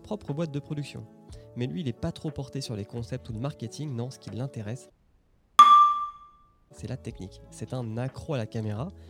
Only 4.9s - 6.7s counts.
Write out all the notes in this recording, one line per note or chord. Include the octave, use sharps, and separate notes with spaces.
D6